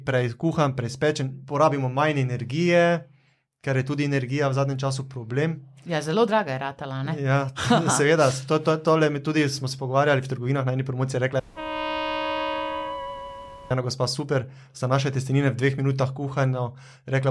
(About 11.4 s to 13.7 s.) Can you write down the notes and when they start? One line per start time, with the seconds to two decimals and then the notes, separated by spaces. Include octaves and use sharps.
11.59 D#4 C#5 B5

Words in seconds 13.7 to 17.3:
je ena gospa, super, za naše testenine v dveh minutah kuhano. Rekla